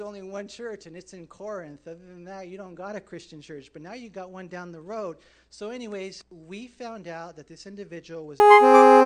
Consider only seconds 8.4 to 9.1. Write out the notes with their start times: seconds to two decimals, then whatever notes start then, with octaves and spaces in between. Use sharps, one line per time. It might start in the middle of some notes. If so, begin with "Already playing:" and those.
Already playing: G#4
8.50 C6
8.62 C4
8.74 D6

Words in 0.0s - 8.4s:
only one church, and it's in Corinth. Other than that, you don't got a Christian church. But now you got one down the road. So, anyways, we found out that this individual was